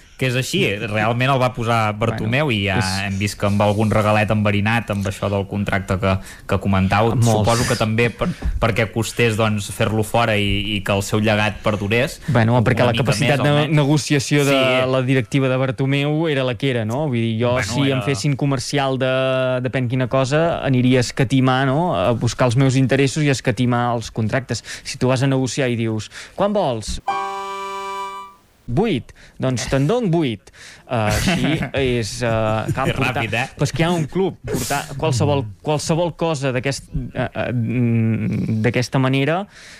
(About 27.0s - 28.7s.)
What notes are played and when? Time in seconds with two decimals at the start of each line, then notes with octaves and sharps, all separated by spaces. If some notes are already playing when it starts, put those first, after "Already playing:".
27.08 G3 G5 B5 C#6 D6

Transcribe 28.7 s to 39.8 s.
8? Doncs te'n dono 8. Uh, així és... Uh, cal és portar, ràpid, eh? Però que hi ha un club, portar qualsevol, qualsevol cosa d'aquesta uh, uh, manera